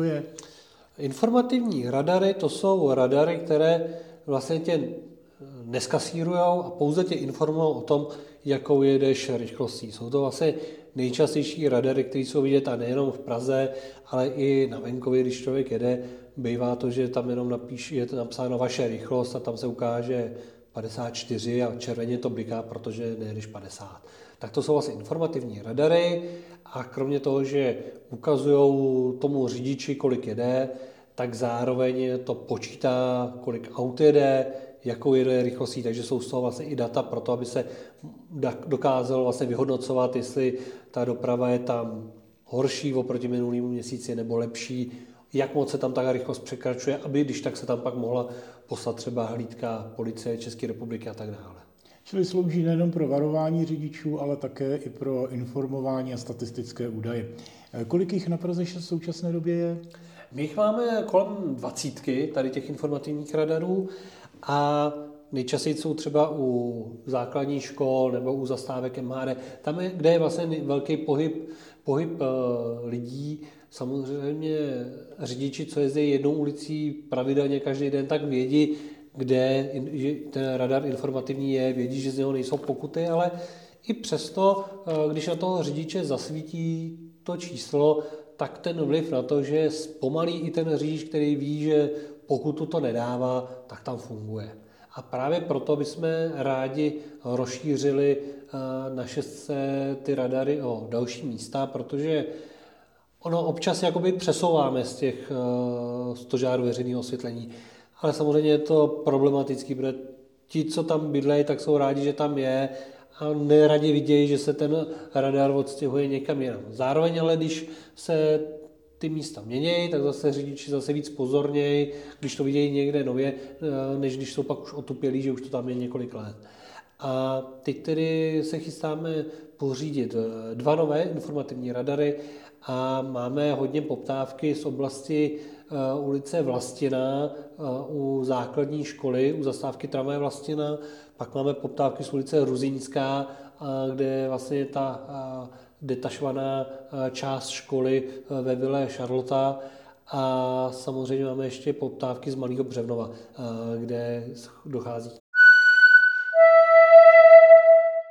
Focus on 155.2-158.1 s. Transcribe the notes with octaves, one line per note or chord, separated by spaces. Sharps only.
F#6
E5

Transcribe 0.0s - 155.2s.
je? Informativní radary, to jsou radary, které vlastně tě neskasírují a pouze tě informují o tom, jakou jedeš rychlostí. Jsou to vlastně nejčastější radary, které jsou vidět a nejenom v Praze, ale i na venkově, když člověk jede, bývá to, že tam jenom napíš, je to napsáno vaše rychlost a tam se ukáže 54 a červeně to bliká, protože nejedeš 50. Tak to jsou vlastně informativní radary a kromě toho, že ukazují tomu řidiči, kolik jede, tak zároveň to počítá, kolik aut jede, jakou jede rychlostí, takže jsou z toho vlastně i data pro to, aby se dokázalo vlastně vyhodnocovat, jestli ta doprava je tam horší oproti minulému měsíci nebo lepší, jak moc se tam ta rychlost překračuje, aby když tak se tam pak mohla poslat třeba hlídka policie České republiky a tak dále. Čili slouží nejen pro varování řidičů, ale také i pro informování a statistické údaje. Kolik jich na Praze v současné době je? My jich máme kolem dvacítky, tady těch informativních radarů a nejčastěji jsou třeba u základních škol nebo u zastávek MHD, tam je, kde je vlastně velký pohyb, pohyb uh, lidí, samozřejmě řidiči, co jezdí jednou ulicí pravidelně každý den, tak vědí, kde ten radar informativní je, vědí, že z něho nejsou pokuty, ale i přesto, eh, když na toho řidiče zasvítí to číslo, tak ten vliv na to, že zpomalí i ten řidič, který ví, že pokutu to nedává, tak tam funguje. A právě proto bychom rádi rozšířili eh, naše se ty radary o další místa, protože ono občas jakoby přesouváme z těch eh, stožárů veřejného osvětlení ale samozřejmě je to problematický, protože ti, co tam bydlejí, tak jsou rádi, že tam je a neradi vidějí, že se ten radar odstěhuje někam jinam. Zároveň ale, když se ty místa měnějí, tak zase řidiči zase víc pozorněji, když to vidějí někde nově, eh, než když jsou pak už otupělí, že už to tam je několik let. A teď tedy se chystáme pořídit eh, dva nové informativní radary a máme hodně poptávky z oblasti Eh, ulice Vlastina eh, u základní školy, u zastávky tramvaje Vlastina, pak máme poptávky z ulice Ruzínská, eh, kde je vlastně ta detašovaná část školy ve Vile Charlotta a samozřejmě máme ještě poptávky z Malého Břevnova, kde dochází k